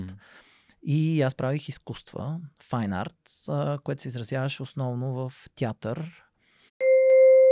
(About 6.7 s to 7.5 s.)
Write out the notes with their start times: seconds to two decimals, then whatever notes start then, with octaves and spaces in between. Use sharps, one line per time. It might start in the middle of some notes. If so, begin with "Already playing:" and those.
6.81 C5
7.10 C5